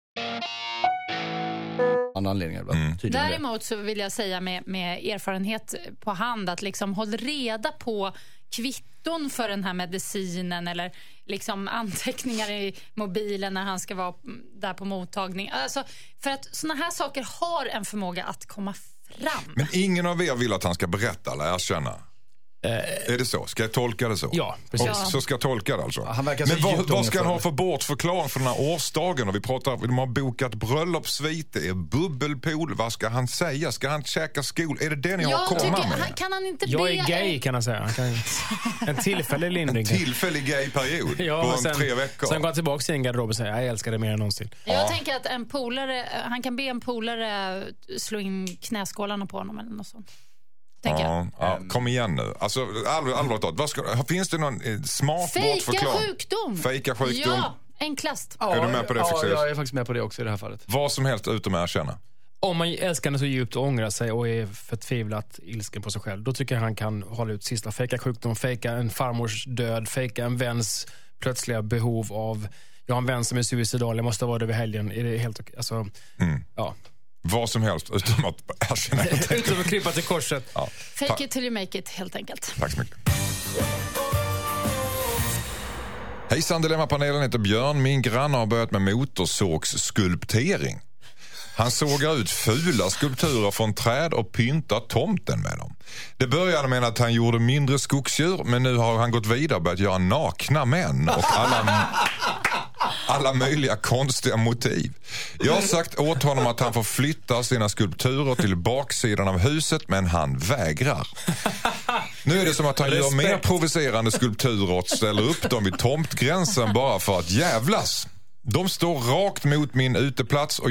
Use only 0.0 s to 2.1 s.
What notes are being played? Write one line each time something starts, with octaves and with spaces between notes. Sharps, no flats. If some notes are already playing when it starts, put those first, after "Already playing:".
G3 A#3
F4 A#5
F#5
A2 E3
B3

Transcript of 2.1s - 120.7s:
andra anledningar. Mm. Däremot så vill jag säga med, med erfarenhet på hand att liksom håll reda på kvitton för den här medicinen eller liksom anteckningar i mobilen när han ska vara där på mottagning. Alltså, för att såna här saker har en förmåga att komma fram. Men ingen av er vill att han ska berätta eller erkänna? är det så? Ska jag tolka det så? Ja, precis. Och så ska jag tolka det alltså? han verkar så Men vad, vad ska han ha för bortförklaring för den här årsdagen? Och vi pratar, de har bokat bröllopssvit, det är bubbelpool. Vad ska han säga? Ska han käka skol? Är det det ni har Jag att komma tycker, med? han, kan han inte Jag är gay kan han säga. Han kan, en tillfällig lindring. Tillfällig gay-period Ja, på en sen, tre veckor. sen går han tillbaka till sin garderob och säger jag älskar dig mer än någonsin. Jag tänker att en polare, han kan be en polare slå in knäskålarna på honom eller något sånt. Tänker jag. Ja, ja, kom igen nu. Alltså, allvarligt allvarligt talat, vad ska, finns det någon eh, smart Fejka sjukdom. Fejka sjukdom. Ja, enklast. Ja, Är du med på det, Ja, Fexeus? jag är faktiskt med på det också i det här fallet. Vad som helst utom att erkänna. Om man älskar henne så djupt och ångrar sig och är förtvivlat ilsken på sig själv, då tycker jag han kan hålla ut sista. Fejka sjukdom, fejka en farmors död, fejka en väns plötsliga behov av, jag har en vän som är suicidal, jag måste vara det över helgen. Är det helt okej? Alltså, ja. Vad som helst utom att erkänna. Utan att krypa till korset. Ja. Fake Ta- it till you make it, helt enkelt. Tack så mycket. Hejsan Dilemmapanelen heter Björn. Min granne har börjat med motorsågsskulptering. Han sågar ut fula skulpturer från träd och pyntar tomten med dem. Det började med att han gjorde mindre skogsdjur men nu har han gått vidare och börjat göra nakna män och alla, alla möjliga konstiga motiv. Jag har sagt åt honom att han får flytta sina skulpturer till baksidan av huset men han vägrar. Nu är det som att han gör mer Respekt. provocerande skulpturer och ställer upp dem vid tomtgränsen bara för att jävlas. De står rakt mot min uteplats och